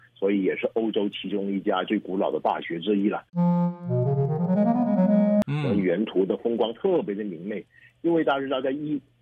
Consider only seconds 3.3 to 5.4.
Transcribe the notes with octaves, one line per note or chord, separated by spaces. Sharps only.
F3
B2
C#3
C#3
D#3
F3
F#3
G#3
A#3
B3
G#3
F#3
G#3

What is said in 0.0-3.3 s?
所以也是欧洲其中一家最古老的大学之一了。